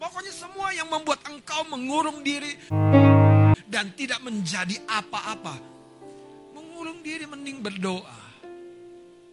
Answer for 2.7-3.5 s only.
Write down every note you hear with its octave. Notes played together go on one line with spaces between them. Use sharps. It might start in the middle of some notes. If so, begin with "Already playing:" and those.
Already playing: G#2 D#3
C#4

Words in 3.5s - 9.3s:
dan tidak menjadi apa-apa mengurung diri mending berdoa.